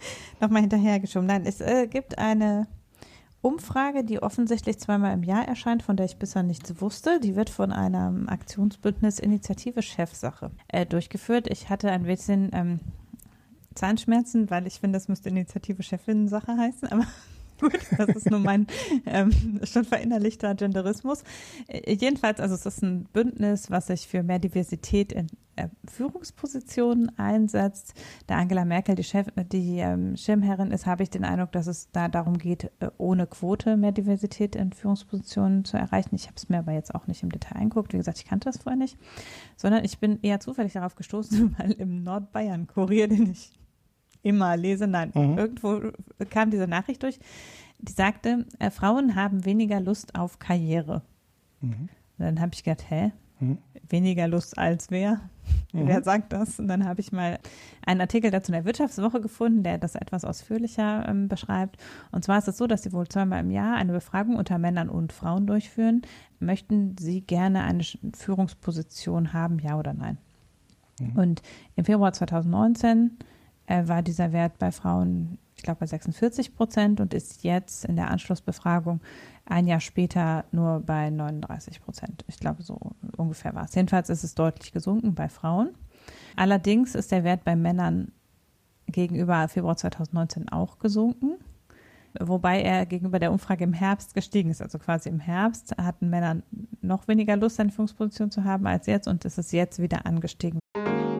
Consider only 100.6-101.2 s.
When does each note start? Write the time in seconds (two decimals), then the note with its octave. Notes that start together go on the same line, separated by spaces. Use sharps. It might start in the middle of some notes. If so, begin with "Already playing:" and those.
100.75 G#3
100.86 D#3 G#3 A#3 C#4 F#4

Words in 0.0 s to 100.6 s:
Nochmal hinterhergeschoben. Nein, es äh, gibt eine Umfrage, die offensichtlich zweimal im Jahr erscheint, von der ich bisher nichts wusste. Die wird von einem Aktionsbündnis Initiative Chefsache äh, durchgeführt. Ich hatte ein bisschen ähm, Zahnschmerzen, weil ich finde, das müsste Initiative Chefin-Sache heißen, aber gut, das ist nur mein ähm, schon verinnerlichter Genderismus. Äh, jedenfalls, also es ist ein Bündnis, was sich für mehr Diversität in äh, Führungspositionen einsetzt. Da Angela Merkel die, Chef, die ähm, Schirmherrin ist, habe ich den Eindruck, dass es da darum geht, äh, ohne Quote mehr Diversität in Führungspositionen zu erreichen. Ich habe es mir aber jetzt auch nicht im Detail angeguckt. Wie gesagt, ich kannte das vorher nicht, sondern ich bin eher zufällig darauf gestoßen, weil im Nordbayern-Kurier, den ich immer lese, nein, mhm. irgendwo kam diese Nachricht durch, die sagte, äh, Frauen haben weniger Lust auf Karriere. Mhm. dann habe ich gedacht, hä? Mhm. Weniger Lust als wer? Mhm. Wer sagt das? Und dann habe ich mal einen Artikel dazu in der Wirtschaftswoche gefunden, der das etwas ausführlicher ähm, beschreibt. Und zwar ist es so, dass sie wohl zweimal im Jahr eine Befragung unter Männern und Frauen durchführen. Möchten sie gerne eine Führungsposition haben, ja oder nein? Mhm. Und im Februar 2019 äh, war dieser Wert bei Frauen, ich glaube, bei 46 Prozent und ist jetzt in der Anschlussbefragung ein Jahr später nur bei 39 Prozent. Ich glaube, so ungefähr war es. Jedenfalls ist es deutlich gesunken bei Frauen. Allerdings ist der Wert bei Männern gegenüber Februar 2019 auch gesunken, wobei er gegenüber der Umfrage im Herbst gestiegen ist. Also quasi im Herbst hatten Männer noch weniger Lust, eine Führungsposition zu haben als jetzt und es ist jetzt wieder angestiegen,